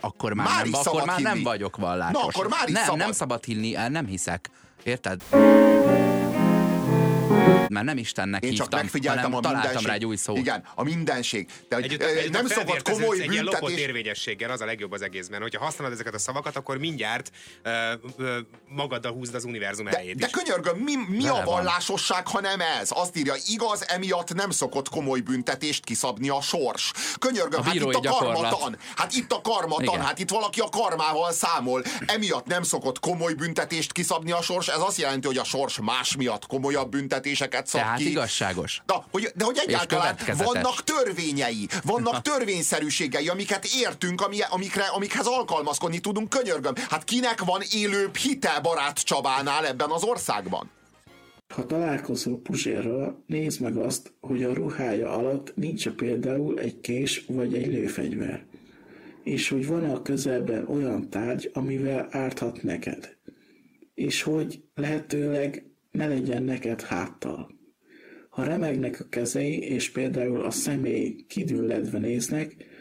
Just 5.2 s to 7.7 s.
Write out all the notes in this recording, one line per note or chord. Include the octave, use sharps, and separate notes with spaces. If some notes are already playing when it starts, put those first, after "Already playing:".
A3 C4 C#4 D#4 G#4
B2 F#3 A#3 D4 G4
F3 G#3 C4 D#4
C3 E3 A3
G#3 A#3 C#4 F#4 A#4
F#3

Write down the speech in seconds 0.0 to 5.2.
akkor már, Már nem, akkor már nem vagyok vallásos. Na, akkor már is nem, szabad. nem szabad hinni, el nem hiszek. Érted?